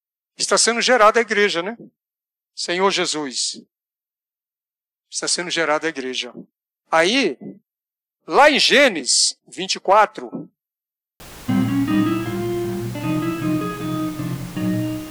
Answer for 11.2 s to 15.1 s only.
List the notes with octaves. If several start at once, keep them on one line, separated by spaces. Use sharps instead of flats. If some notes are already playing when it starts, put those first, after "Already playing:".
A#2 G3 C4
C#4
A#2 G3 D#4
E4
A#2 G3 F4
A#2 G3
D4
C3 F3 D#4
E4
C3 F3 D#4
G#4
C3 F3 D#4
C3 F3 D4
A#2 F#3 D#4